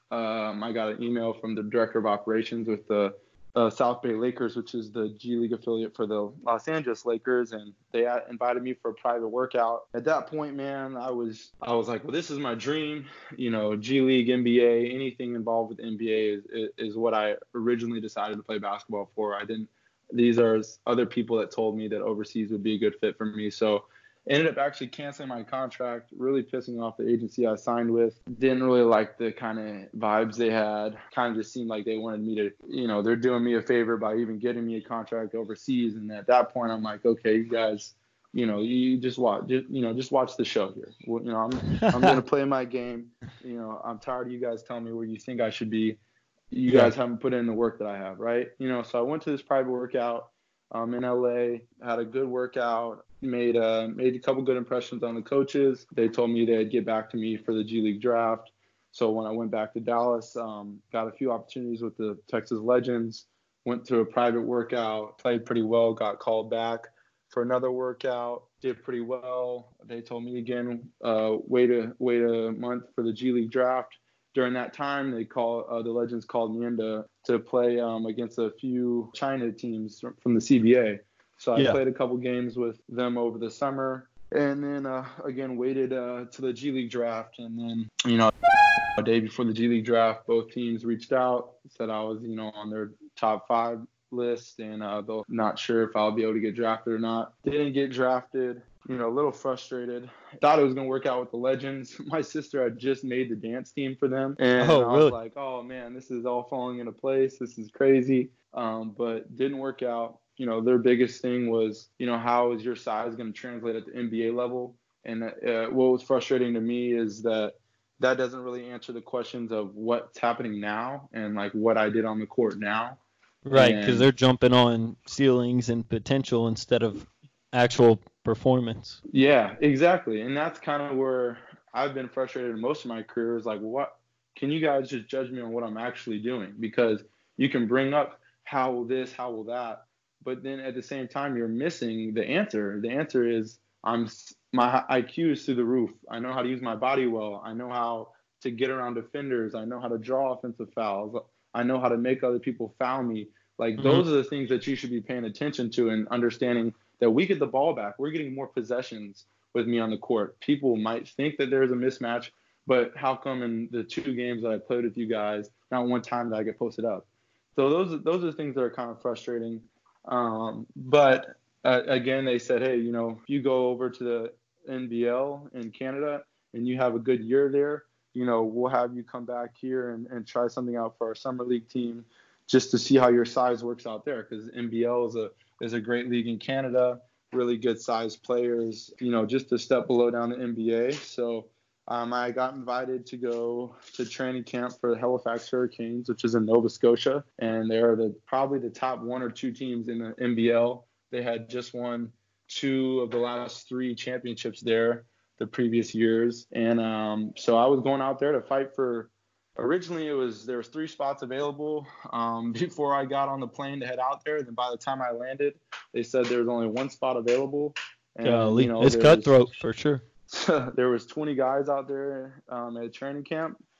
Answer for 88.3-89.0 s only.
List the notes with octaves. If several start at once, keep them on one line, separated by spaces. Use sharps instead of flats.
F5
G5
G#5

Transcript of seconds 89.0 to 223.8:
a day before the G League draft, both teams reached out, said I was you know on their top five list, and uh, they're not sure if I'll be able to get drafted or not. Didn't get drafted, you know, a little frustrated. Thought it was gonna work out with the Legends. My sister had just made the dance team for them, and Oh, I really? was like, oh man, this is all falling into place. This is crazy, um, but didn't work out. You know, their biggest thing was, you know, how is your size going to translate at the NBA level? And uh, what was frustrating to me is that that doesn't really answer the questions of what's happening now and like what I did on the court now. Right, because they're jumping on ceilings and potential instead of actual performance. Yeah, exactly. And that's kind of where I've been frustrated most of my career is like, what can you guys just judge me on what I'm actually doing? Because you can bring up how will this, how will that, but then at the same time you're missing the answer. The answer is I'm my IQ is through the roof. I know how to use my body well. I know how to get around defenders. I know how to draw offensive fouls. I know how to make other people foul me. Like Mhm. those are the things that you should be paying attention to and understanding that we get the ball back. We're getting more possessions with me on the court. People might think that there's a mismatch, but how come in the two games that I played with you guys, not one time that I get posted up? So those those are things that are kind of frustrating. Um, but uh, again, they said, hey, you know, if you go over to the NBL in Canada and you have a good year there, you know, we'll have you come back here and, and try something out for our summer league team just to see how your size works out there because NBL is a is a great league in Canada, really good sized players, you know, just a step below down the NBA. So um, I got invited to go to training camp for the Halifax Hurricanes, which is in Nova Scotia, and they're the probably the top one or two teams in the NBL. They had just won two of the last three championships there the previous years, and um, so I was going out there to fight for. Originally, it was there was three spots available um, before I got on the plane to head out there. Then by the time I landed, they said there was only one spot available. And, you know, it's cutthroat for sure. there was 20 guys out there um, at training camp